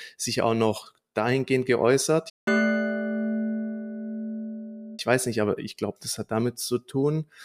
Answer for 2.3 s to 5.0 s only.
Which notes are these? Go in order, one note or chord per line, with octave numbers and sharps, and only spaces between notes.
A3 G4 D5 F#6 C7